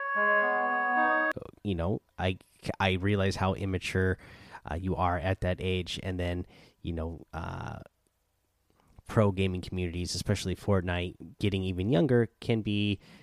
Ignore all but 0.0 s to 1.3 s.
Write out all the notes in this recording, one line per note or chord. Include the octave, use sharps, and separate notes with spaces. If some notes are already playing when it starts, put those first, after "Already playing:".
Already playing: C#5
G#3
B3
B3
D#4